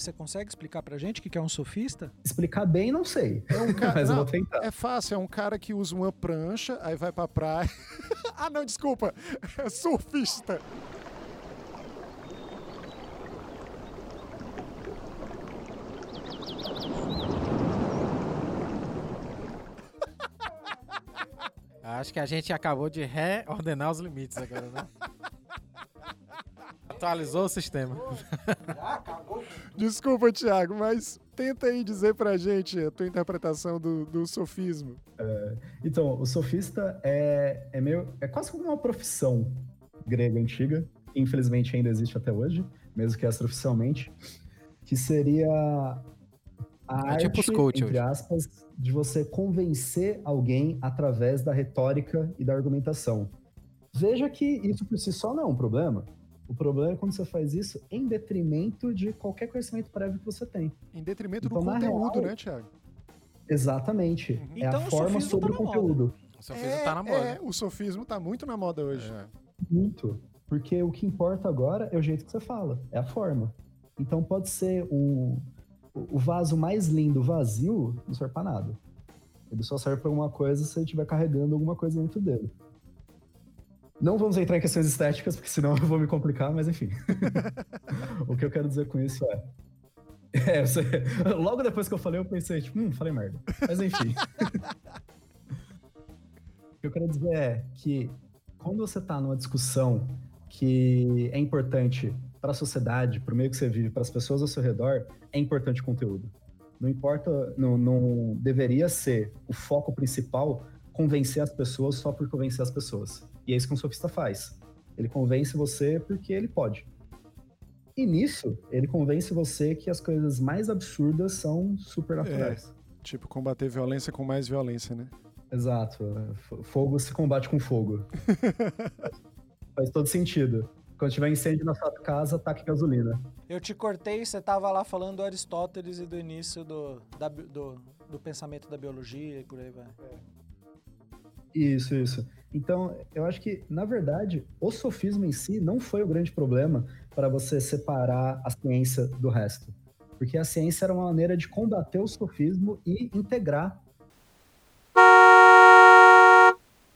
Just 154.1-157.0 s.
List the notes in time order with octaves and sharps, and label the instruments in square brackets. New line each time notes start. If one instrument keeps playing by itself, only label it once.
[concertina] F#4 A#4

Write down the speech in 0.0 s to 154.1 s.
Você consegue explicar pra gente o que, que é um sofista? Explicar bem, não sei. É um cara, Mas eu não, vou tentar. é fácil, é um cara que usa uma prancha, aí vai pra praia. ah, não, desculpa. É surfista. Acho que a gente acabou de reordenar os limites agora, né? Atualizou o sistema. Desculpa, Thiago, mas tenta aí dizer pra gente a tua interpretação do, do sofismo. Então, o sofista é, é meio. É quase como uma profissão grega antiga, que infelizmente ainda existe até hoje, mesmo que extraoficialmente, que seria a É arte, tipo os coach entre hoje. aspas, de você convencer alguém através da retórica e da argumentação. Veja que isso por si só não é um problema. O problema é quando você faz isso em detrimento de qualquer conhecimento prévio que você tem. Em detrimento do Então, na conteúdo, real- né, Thiago? Exatamente. É Então, a forma sofismo sobre tá o conteúdo. O sofismo tá na moda. É, o sofismo tá muito na moda hoje. É. Muito. Porque o que importa agora é o jeito que você fala, é a forma. Então pode ser um, o vaso mais lindo vazio, não serve pra nada. Ele só serve pra alguma coisa se ele estiver carregando alguma coisa dentro dele. Não vamos entrar em questões estéticas, porque senão eu vou me complicar, mas enfim. o que eu quero dizer com isso é. é, você- logo depois que eu falei, eu pensei, tipo, hum, falei merda. Mas enfim. o que eu quero dizer é que quando você está numa discussão que é importante para a sociedade, para o meio que você vive, para as pessoas ao seu redor, é importante o conteúdo. Não importa, não, não deveria ser o foco principal convencer as pessoas só por convencer as pessoas. E é isso que um sofista faz. Ele convence você porque ele pode. E nisso, ele convence você que as coisas mais absurdas são supernaturais. Tipo, combater violência com mais violência, né? Exato. Fogo se combate com fogo. Faz todo sentido. Quando tiver incêndio na sua casa, taque gasolina. Eu te cortei, você tava lá falando do Aristóteles e do início do, da do, do pensamento da biologia e por aí vai. Isso, isso. Então, eu acho que, na verdade, o sofismo em si não foi o grande problema para você separar a ciência do resto. Porque a ciência era uma maneira de combater o sofismo e integrar